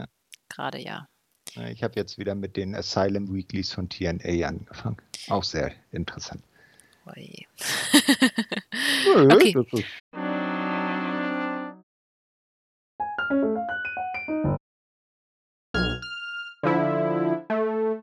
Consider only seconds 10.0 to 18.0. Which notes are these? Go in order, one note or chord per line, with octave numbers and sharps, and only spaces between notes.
F#3 C4 D4 D#4
G#5
F6
C#4
A3
F5
F#6
D#7
F#5
D7
D#4
G1
B1 F6 G#6
F6
D3 F3 E4
A3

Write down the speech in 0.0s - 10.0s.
gerade ja. Ich habe jetzt wieder mit den Asylum Weeklies von TNA angefangen. Auch sehr interessant. okay. das, ist,